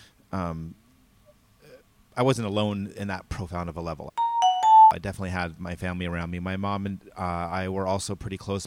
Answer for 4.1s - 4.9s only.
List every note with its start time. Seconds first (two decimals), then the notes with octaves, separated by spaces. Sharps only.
4.18 A#5
4.42 F#5
4.63 A5